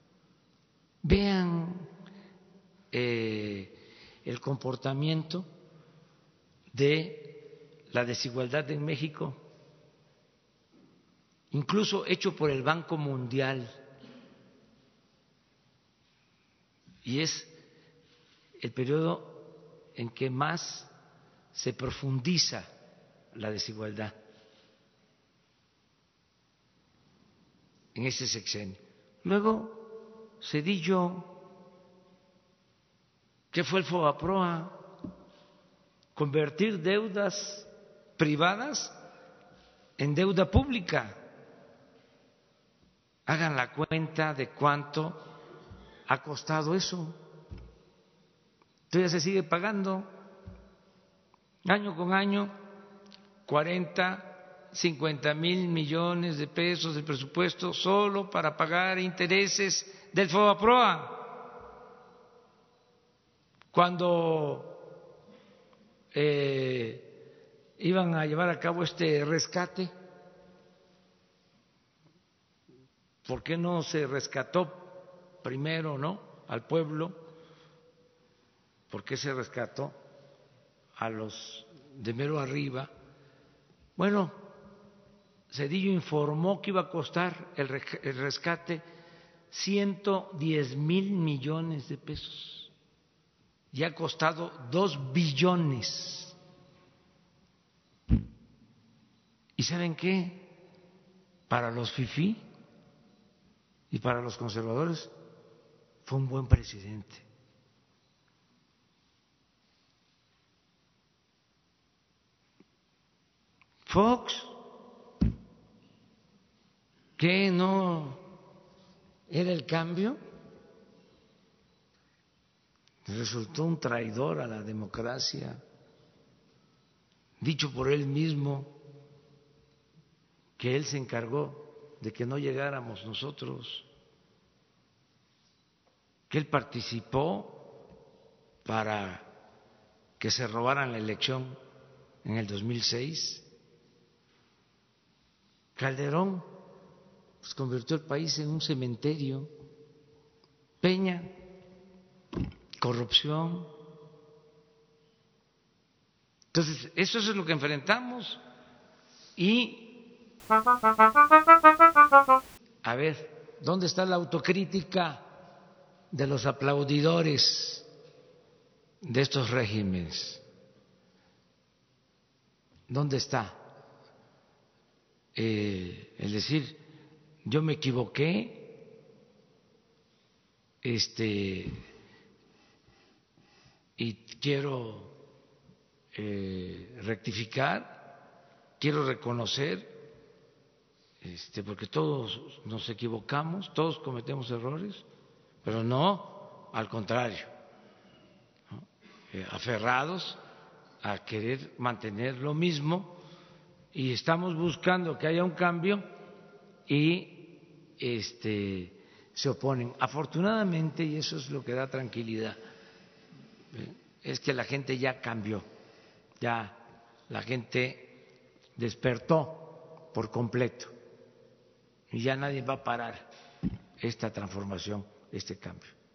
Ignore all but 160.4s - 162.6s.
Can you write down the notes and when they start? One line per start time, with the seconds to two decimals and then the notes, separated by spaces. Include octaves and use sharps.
160.51 A3
160.67 B3
160.83 A3
160.99 A3
161.16 D4
161.31 D#4
161.48 E4
161.64 D#4
161.80 E4
161.96 D4
162.12 C#4
162.28 C4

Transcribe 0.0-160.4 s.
Vean eh, el comportamiento de la desigualdad en México, incluso hecho por el Banco Mundial, y es el periodo en que más se profundiza la desigualdad. en ese sexenio. Luego, Cedillo, ¿qué fue el FOBAPROA? Convertir deudas privadas en deuda pública. Hagan la cuenta de cuánto ha costado eso. Todavía se sigue pagando año con año 40, 50 mil millones de pesos del presupuesto solo para pagar intereses del FOBAPROA. Cuando eh, iban a llevar a cabo este rescate, ¿por qué no se rescató primero, no, al pueblo? ¿Por qué se rescató a los de mero arriba? Bueno, Cedillo informó que iba a costar el rescate 110 mil millones de pesos y ha costado dos billones. ¿Y saben qué? Para los FIFI y para los conservadores fue un buen presidente. Fox, ¿qué no era el cambio? Resultó un traidor a la democracia, dicho por él mismo que él se encargó de que no llegáramos nosotros, que él participó para que se robaran la elección en el 2006 Calderón pues, convirtió el país en un cementerio. Peña, corrupción. Entonces, eso es lo que enfrentamos. Y,